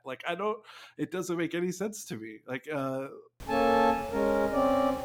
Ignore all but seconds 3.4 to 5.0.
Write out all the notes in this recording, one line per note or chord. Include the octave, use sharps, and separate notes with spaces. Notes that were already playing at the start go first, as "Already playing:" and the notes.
A#3 C#4 A4 G#5 A5
G#3 C#4 A#4
C4 C#4 D5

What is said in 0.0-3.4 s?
like i don't it doesn't make any sense to me like uh,